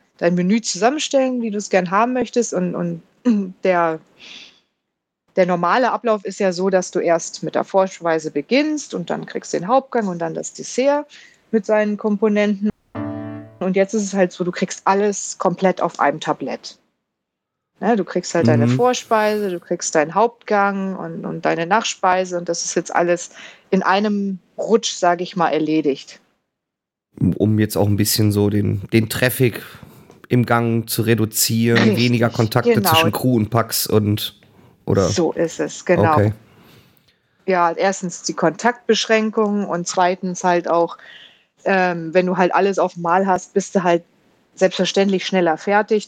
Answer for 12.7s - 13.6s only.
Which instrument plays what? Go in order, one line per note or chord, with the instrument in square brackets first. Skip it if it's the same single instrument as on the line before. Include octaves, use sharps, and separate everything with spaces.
[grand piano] A2 D4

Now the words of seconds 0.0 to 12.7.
dein Menü zusammenstellen, wie du es gern haben möchtest. Und, und der, der normale Ablauf ist ja so, dass du erst mit der Vorspeise beginnst und dann kriegst du den Hauptgang und dann das Dessert mit seinen Komponenten.